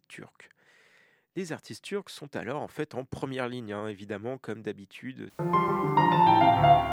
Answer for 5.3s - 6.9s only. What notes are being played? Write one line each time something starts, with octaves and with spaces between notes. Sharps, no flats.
F3
G3 C6
G3
D3
F3 A#5
F3 A5
A2 G5
C3 F5
D2
F5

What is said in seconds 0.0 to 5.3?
turque. Les artistes turcs sont alors en fait en première ligne, hein, évidemment, comme d'habitude,